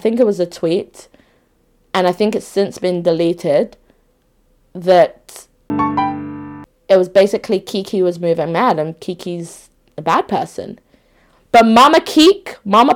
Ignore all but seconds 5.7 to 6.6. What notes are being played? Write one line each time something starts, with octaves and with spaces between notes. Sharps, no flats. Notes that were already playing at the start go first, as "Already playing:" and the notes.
Already playing: G2 D3 A3
A5 C#6
G5 B5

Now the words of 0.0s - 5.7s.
think it was a tweet and i think it's since been deleted that